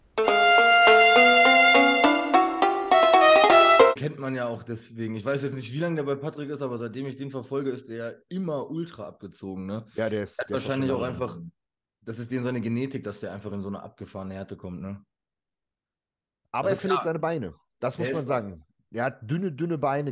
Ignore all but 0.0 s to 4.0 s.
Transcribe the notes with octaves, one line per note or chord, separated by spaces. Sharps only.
A3
G#3 F5
A#3
A3
B3
C4
B3 C#4
D4 E4
E4 F#4
F4 G4
F#4 E5
F4
E4 F#4
D#5
G4
G#4
F4 G4 E5
A#4 C5